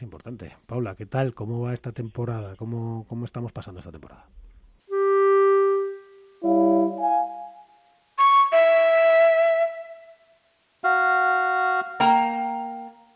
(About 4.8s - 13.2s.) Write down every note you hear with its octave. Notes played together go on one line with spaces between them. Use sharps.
G4
G3 E4 C#5 F5
F5 G#5
C#6
E5
F#4 F5
A#3 G5 A#5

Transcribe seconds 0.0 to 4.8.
importante. Paula, ¿qué tal? ¿Cómo va esta temporada? ¿Cómo, cómo estamos pasando esta temporada?